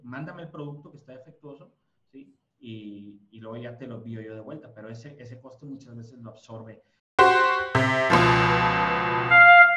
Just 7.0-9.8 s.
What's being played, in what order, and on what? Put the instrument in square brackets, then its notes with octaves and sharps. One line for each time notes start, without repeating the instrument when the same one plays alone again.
[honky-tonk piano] F#4 G4 C5
C3
C#2 B2 F3
[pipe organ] F5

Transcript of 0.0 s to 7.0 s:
Mándame el producto que está defectuoso, ¿sí? Y, y luego ya te lo envío yo de vuelta. Pero ese, ese costo muchas veces lo absorbe